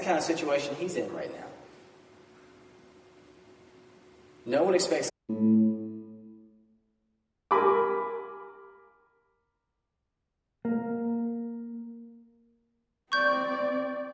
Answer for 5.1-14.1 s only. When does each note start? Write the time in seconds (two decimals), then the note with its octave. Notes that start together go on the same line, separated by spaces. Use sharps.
5.29 A2
7.51 A#4 G#5 B5 D6
10.65 A#3
13.12 C4 D5 C#6 G6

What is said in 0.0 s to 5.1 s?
the kind of situation he's in right now. No one expects